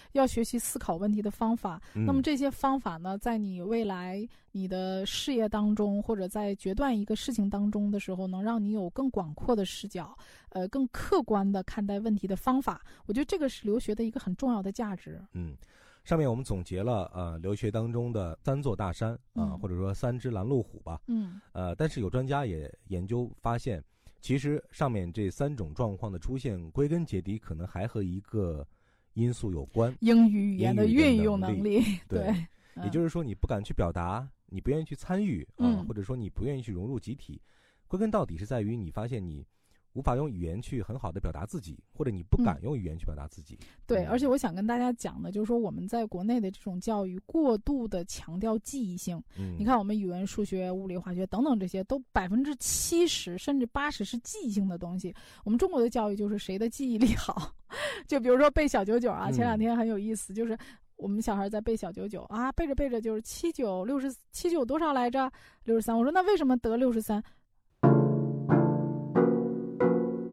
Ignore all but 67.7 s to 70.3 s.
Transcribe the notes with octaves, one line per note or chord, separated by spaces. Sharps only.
C#3 E3 A3 D4 F4
C#3 E3 A3 D4 F4
F3 A#3 C#4 F#4 B4
F3 A#3 C#4 F#4 B4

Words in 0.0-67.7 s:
要学习思考问题的方法。那么这些方法呢，在你未来你的事业当中，或者在决断一个事情当中的时候，能让你有更广阔的视角。呃，更客观的看待问题的方法，我觉得这个是留学的一个很重要的价值。嗯，上面我们总结了呃留学当中的三座大山啊，或者说三只拦路虎吧。嗯。呃，但是有专家也研究发现，其实上面这三种状况的出现，归根结底可能还和一个因素有关：英语语言的运用能力。对，也就是说，你不敢去表达，你不愿意去参与啊，或者说你不愿意去融入集体，归根到底是在于你发现你。无法用语言去很好的表达自己，或者你不敢用语言去表达自己。对，而且我想跟大家讲的，就是说我们在国内的这种教育过度的强调记忆性。嗯，你看我们语文、数学、物理、化学等等这些，都百分之七十甚至八十是记忆性的东西。我们中国的教育就是谁的记忆力好，就比如说背小九九啊，前两天很有意思，就是我们小孩在背小九九啊，背着背着就是七九六十七九多少来着？六十三。我说那为什么得六十三？